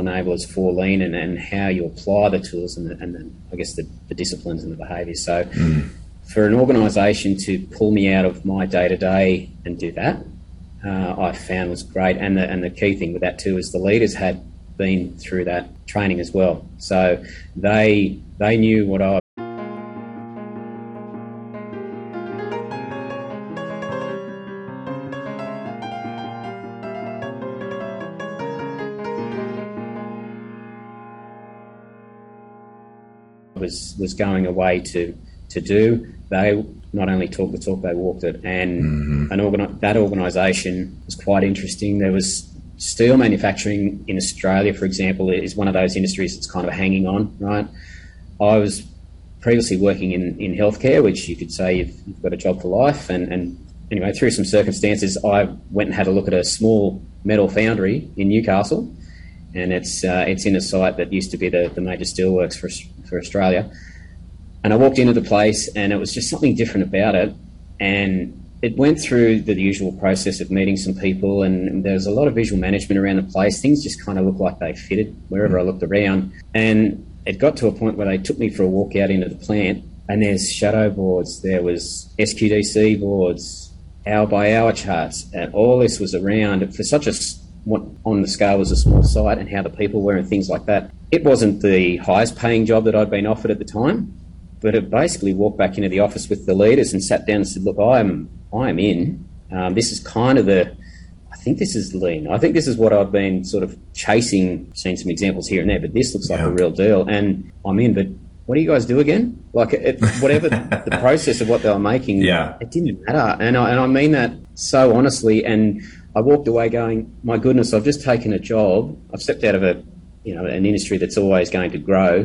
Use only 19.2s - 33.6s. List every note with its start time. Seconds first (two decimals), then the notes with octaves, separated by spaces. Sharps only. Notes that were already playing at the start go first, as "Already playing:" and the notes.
19.37 A#2 F4
19.58 G#3
19.77 G#3
19.96 A#2
20.16 A#2
20.36 G#3
20.55 A#2
20.75 A#2
20.95 G#3
21.14 A#2
21.34 G#3
21.54 G#3
21.73 A#2 G4
21.92 A#2
22.13 G#3 F4
22.26 G4
22.32 A#2
22.38 G#4
22.51 G#3 A#4
22.70 C3 G#5
22.90 C3 C#5
23.10 C3 C#5
23.30 G#3
23.50 E3
23.57 C#5
23.70 G#3
23.82 C#5
23.88 C3 C5
24.01 C#5
24.08 G3
24.28 G3
24.47 G3
24.67 C3
24.86 C#3 C5
25.06 C#3
25.12 C#5
25.26 G#3
25.39 E5
25.46 G#3
25.65 A#2 F5
25.82 A#2 G5
25.91 F5
26.04 A#2
26.18 G5
26.24 A#2
26.44 G3 F5
26.63 A#2
26.83 G3 E5
26.94 F5
27.02 A#2 E5
27.22 C3 C#5
27.41 G3 C5
27.61 G3 C#5
27.71 C#5
27.80 G3 E5
28.00 E3 C#5
28.20 G#3 C#5
28.39 C#3 A#4
28.59 C#3 A#4
28.78 G#3 G#4
28.98 G#3
29.04 A#4
29.18 A#2
29.32 G4
29.37 G#3
29.57 G#3
29.77 A#2
29.96 G#3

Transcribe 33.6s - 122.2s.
was was going away to to do. They not only talked the talk, they walked it, and mm-hmm. an organi- that organisation was quite interesting. There was steel manufacturing in Australia, for example, is one of those industries that's kind of hanging on, right? I was previously working in, in healthcare, which you could say you've, you've got a job for life. And, and, anyway, through some circumstances, I went and had a look at a small metal foundry in Newcastle. And it's, uh, it's in a site that used to be the, the major steelworks for, for Australia. And I walked into the place, and it was just something different about it. And it went through the usual process of meeting some people, and there was a lot of visual management around the place. Things just kind of looked like they fitted wherever I looked around. And it got to a point where they took me for a walk out into the plant, and there's shadow boards, there was SQDC boards, hour by hour charts, and all this was around for such a what on the scale was a small site and how the people were and things like that. It wasn't the highest paying job that I'd been offered at the time, but it basically walked back into the office with the leaders and sat down and said, "Look, I'm I'm in. Um, this is kind of the, I think this is lean. I think this is what I've been sort of chasing, seen some examples here and there, but this looks like yeah. a real deal. And I'm in, but what do you guys do again? Like it, whatever the process of what they were making, yeah. it didn't matter. And I, and I mean that so honestly. And I walked away going, my goodness, I've just taken a job. I've stepped out of a, you know, an industry that's always going to grow